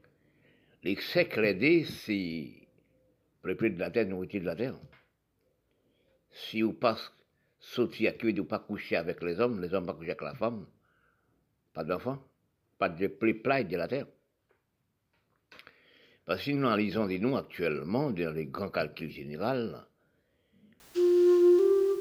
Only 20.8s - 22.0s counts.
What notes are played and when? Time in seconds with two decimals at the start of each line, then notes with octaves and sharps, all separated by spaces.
20.95 F4
21.59 G4